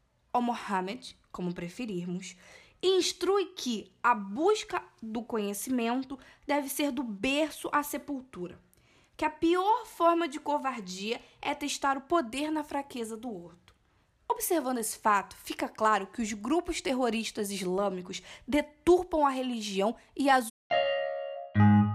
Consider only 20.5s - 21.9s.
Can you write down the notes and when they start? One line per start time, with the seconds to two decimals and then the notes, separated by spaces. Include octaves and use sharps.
20.71 C#5 D#5 F5
21.55 G#2 G#4